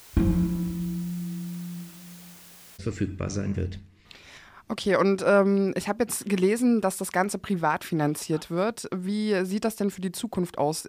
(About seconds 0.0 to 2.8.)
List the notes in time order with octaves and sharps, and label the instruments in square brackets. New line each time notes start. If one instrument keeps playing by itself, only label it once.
[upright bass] F3 E4